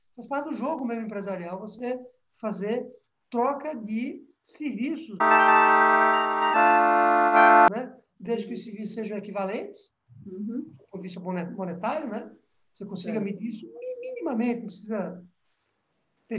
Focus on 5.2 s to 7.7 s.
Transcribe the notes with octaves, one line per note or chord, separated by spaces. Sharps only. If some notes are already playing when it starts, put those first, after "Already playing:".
Already playing: A3 D#4 G4
A5
G5
A5
A#5
A#5
A3 D4 F4 A5
G5